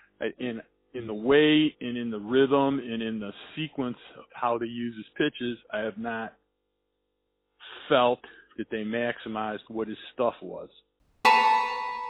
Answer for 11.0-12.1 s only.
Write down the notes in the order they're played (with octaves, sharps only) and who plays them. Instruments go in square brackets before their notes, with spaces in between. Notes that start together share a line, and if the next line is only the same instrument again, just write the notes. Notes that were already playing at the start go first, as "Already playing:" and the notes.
[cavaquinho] B4 A5 A#5 C#6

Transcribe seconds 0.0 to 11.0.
In in the way and in the rhythm and in the sequence of how they use his pitches, I have not felt that they maximized what his stuff was.